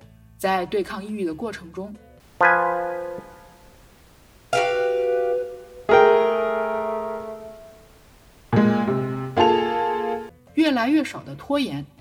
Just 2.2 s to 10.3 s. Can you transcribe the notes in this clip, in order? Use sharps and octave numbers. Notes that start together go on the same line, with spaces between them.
F3 B4 G#5
F#4 G4 B4 F5
A3 G#4 A#4 G5
A#2 G#3
C3
A#3 F4 G#4 A4 F7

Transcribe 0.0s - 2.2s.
在对抗抑郁的过程中，